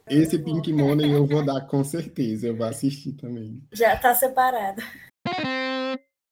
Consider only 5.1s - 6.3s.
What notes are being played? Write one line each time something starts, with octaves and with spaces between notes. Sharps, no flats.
F4
F#4
D#4
C4